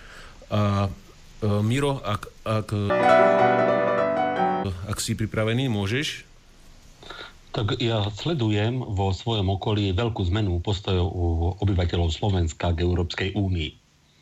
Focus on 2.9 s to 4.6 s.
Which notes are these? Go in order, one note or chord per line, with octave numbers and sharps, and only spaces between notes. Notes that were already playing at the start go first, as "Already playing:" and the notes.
Already playing: B1 D5
B3 F#5
E5
G3
B2 F#5
B1 E5
D5
B3
D5
G1 E5
G1 F#5
F#3 G5